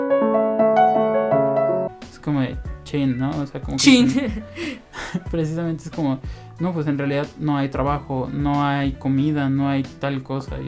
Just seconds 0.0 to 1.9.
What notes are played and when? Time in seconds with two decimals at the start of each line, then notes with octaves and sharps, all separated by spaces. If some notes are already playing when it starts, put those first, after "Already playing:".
Already playing: C#4 B4
0.10 C#5
0.21 A3
0.34 E5
0.59 A3 E5
0.76 F#5
0.95 A3 E5
1.14 C#5
1.31 C#3 E5
1.56 E5
1.69 F#3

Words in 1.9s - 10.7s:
es como de chin, ¿no? O sea, como que- Chin. precisamente es como, no, pues en realidad no hay trabajo, no hay comida, no hay tal cosa, y